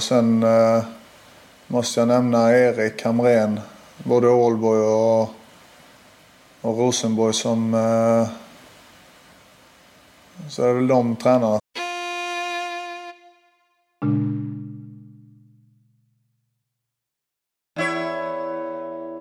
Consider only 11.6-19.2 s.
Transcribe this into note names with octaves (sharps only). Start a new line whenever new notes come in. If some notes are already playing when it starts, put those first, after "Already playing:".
F4
A#2 C#3 G#3 D4
E2 E4 C#5